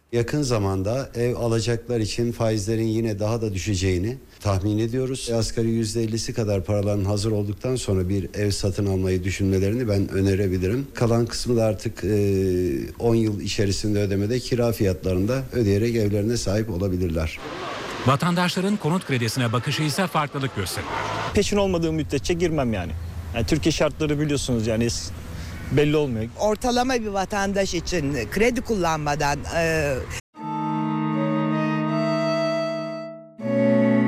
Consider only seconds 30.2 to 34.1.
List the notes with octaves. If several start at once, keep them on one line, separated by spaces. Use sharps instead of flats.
D#3 A3 D#4 A4
C#5
D#5
E5
B2 A3 C#4 C#5